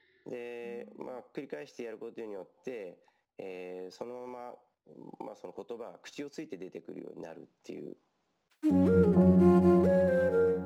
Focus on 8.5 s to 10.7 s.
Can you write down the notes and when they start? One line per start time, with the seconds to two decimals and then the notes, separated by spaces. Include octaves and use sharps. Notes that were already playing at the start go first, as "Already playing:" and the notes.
8.63 D#4
8.70 F#2 C#4
8.87 A#4
8.93 F2
9.04 G#4
9.14 F#2 F4
9.22 F#4
9.38 F4
9.62 F4
9.85 C#5
10.08 C5
10.31 A#4